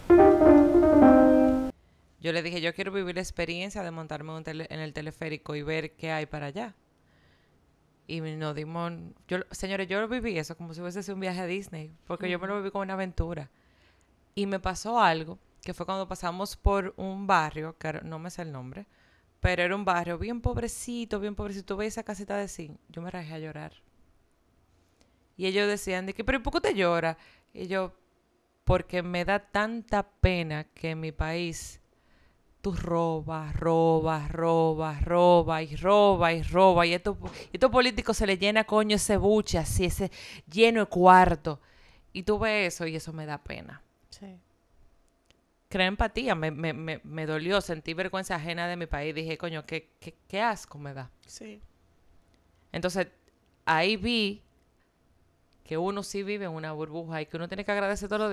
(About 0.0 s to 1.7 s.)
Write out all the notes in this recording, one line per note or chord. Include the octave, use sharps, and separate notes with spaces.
F4
D#4 G4
D#4
D4 F4
F4
D#4
D4
C4 D#4